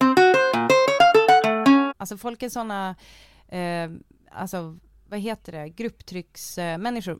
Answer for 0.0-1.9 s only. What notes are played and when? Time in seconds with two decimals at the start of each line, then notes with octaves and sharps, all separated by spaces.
0.01 C4
0.17 F#4
0.34 C5
0.53 A#2
0.70 C5
0.88 C#5
1.00 F5
1.14 A4
1.28 F#5
1.44 A3
1.66 C#4